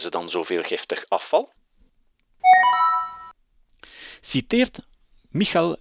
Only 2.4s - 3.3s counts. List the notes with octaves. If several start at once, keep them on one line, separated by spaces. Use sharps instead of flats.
F#5
A#6
B5
E6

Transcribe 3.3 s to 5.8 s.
citeert Michael